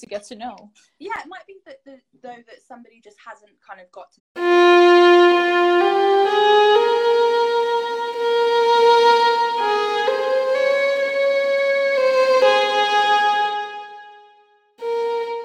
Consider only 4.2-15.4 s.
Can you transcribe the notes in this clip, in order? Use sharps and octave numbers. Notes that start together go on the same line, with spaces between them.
F4
F4
G4
G#4
A#4
A#4
G#4
C5
C#5
C#5
C5
G#4
A#4